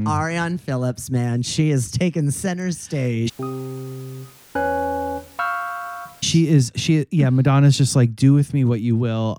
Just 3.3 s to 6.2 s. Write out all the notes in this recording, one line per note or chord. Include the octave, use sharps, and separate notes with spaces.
C3 D#6
E2 C#4 B4 G#5 F#6
F5 B5 C#6 E6 F6 G6